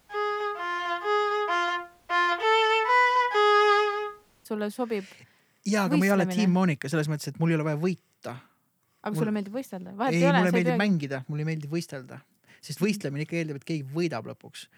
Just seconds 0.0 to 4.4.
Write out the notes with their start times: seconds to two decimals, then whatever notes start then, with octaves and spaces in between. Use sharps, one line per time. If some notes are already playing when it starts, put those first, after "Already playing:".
0.11 G#4
0.57 F4
1.03 G#4
1.49 F4
2.10 F4
2.41 A4
2.86 B4
3.32 G#4